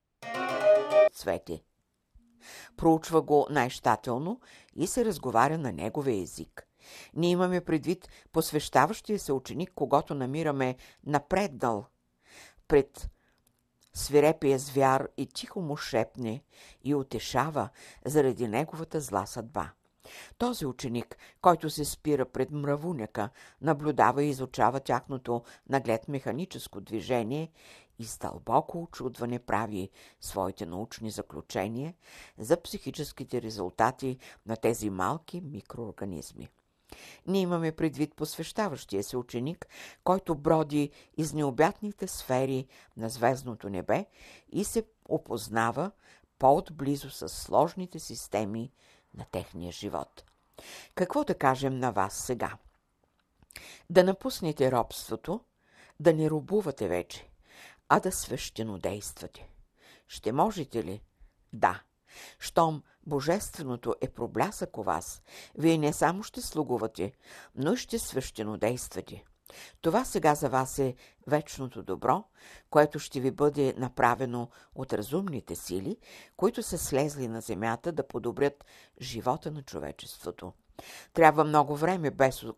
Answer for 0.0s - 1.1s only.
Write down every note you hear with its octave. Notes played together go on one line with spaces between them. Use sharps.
A#3
C4 F4 F#4
D4 E4 G4
G#4 D#5
D4
G4 D#5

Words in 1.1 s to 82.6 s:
цвете. Проучва го най-щателно и се разговаря на неговия език. Ние имаме предвид посвещаващия се ученик, когато намираме напреднал пред свирепия звяр и тихо му шепне и утешава заради неговата зла съдба. Този ученик, който се спира пред мравуняка, наблюдава и изучава тяхното наглед механическо движение и с дълбоко очудване прави своите научни заключения за психическите резултати на тези малки микроорганизми. Ние имаме предвид посвещаващия се ученик, който броди из необятните сфери на звездното небе и се опознава по-отблизо с сложните системи на техния живот. Какво да кажем на вас сега? Да напуснете робството, да не робувате вече, а да свещенодействате. Ще можете ли? Да. Щом Божественото е проблясък у вас, вие не само ще слугувате, но и ще свещенодействате. Това сега за вас е вечното добро, което ще ви бъде направено от разумните сили, които са слезли на земята да подобрят живота на човечеството. Трябва много време без